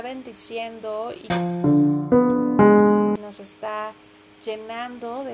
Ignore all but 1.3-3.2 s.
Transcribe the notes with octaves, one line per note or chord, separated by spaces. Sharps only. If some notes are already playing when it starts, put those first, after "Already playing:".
Already playing: F3
D3
B3
G#3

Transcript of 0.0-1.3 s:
bendiciendo y